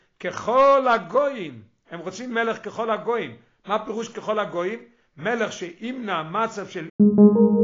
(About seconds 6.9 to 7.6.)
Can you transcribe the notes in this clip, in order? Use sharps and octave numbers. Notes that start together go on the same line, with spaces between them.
G#3
G#3
A#4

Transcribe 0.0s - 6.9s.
ככל הגויים, הם רוצים מלך ככל הגויים. מה פירוש ככל הגויים? מלך שימנע מצב של